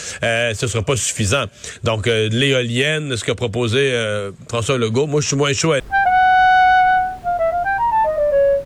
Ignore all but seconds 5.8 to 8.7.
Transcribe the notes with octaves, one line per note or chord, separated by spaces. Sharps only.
G5
F#5
F5
E5
F5
G5
A#5
A5
D#5
D5
C#5